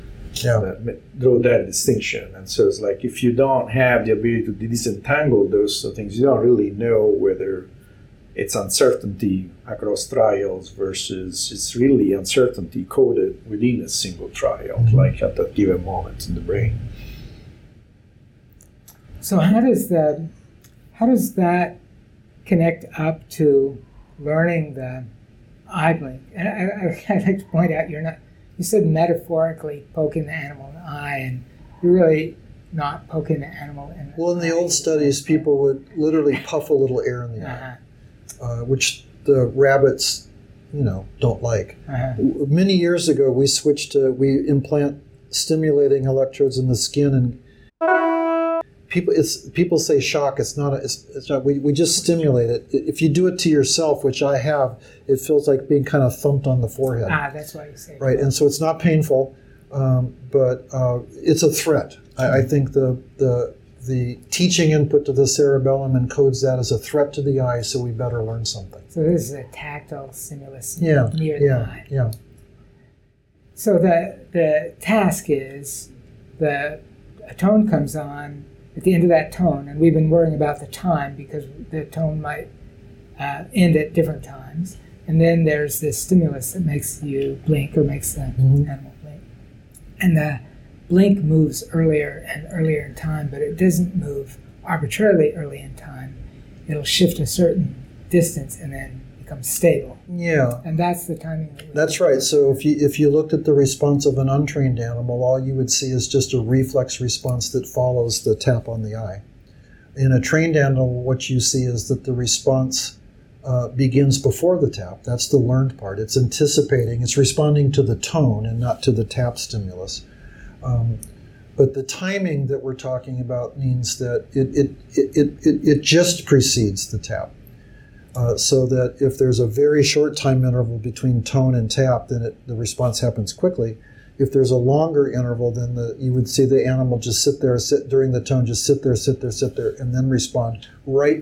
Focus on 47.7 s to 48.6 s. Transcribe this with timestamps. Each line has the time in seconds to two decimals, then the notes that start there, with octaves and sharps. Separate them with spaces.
47.81 E4
47.88 F#4
47.94 E4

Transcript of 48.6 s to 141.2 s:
people it's people say shock it's not a, it's, it's not we, we just stimulate it if you do it to yourself which i have it feels like being kind of thumped on the forehead Ah, that's why you say. right and so it's not painful um, but uh, it's a threat I, I think the the the teaching input to the cerebellum encodes that as a threat to the eye so we better learn something So this is a tactile stimulus yeah near the yeah eye. yeah So the the task is the a tone comes on at the end of that tone, and we've been worrying about the time because the tone might uh, end at different times. And then there's this stimulus that makes you blink or makes the Mhm. animal blink. And the blink moves earlier and earlier in time, but it doesn't move arbitrarily early in time. It'll shift a certain distance and then become stable. yeah And that's the timing. That That's right. So if you if you looked at the response of an untrained animal, all you would see is just a reflex response that follows the tap on the eye. In a trained animal, what you see is that the response uh, begins before the tap. That's the learned part. It's anticipating. It's responding to the tone and not to the tap stimulus. Um, but the timing that we're talking about means that it it, it, it, it, just precedes the tap. Uh, so that if there's a very short time interval between tone and tap, then it, the response happens quickly. If there's a longer interval, then the, you would see the animal just sit there, sit during the tone, just sit there, sit there, sit there, and then respond right